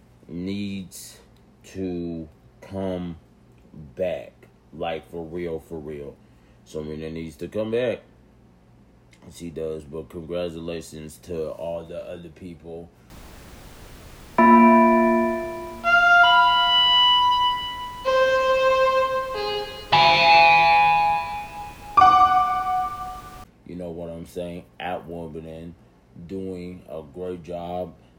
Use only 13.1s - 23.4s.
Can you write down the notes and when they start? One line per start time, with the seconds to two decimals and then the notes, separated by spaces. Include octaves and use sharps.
14.38 A#3 F4 E5 B5 A6 D7
15.86 F5
16.24 B5
18.05 C5
19.34 G#4
19.93 G#5 B5
21.97 F#5 D6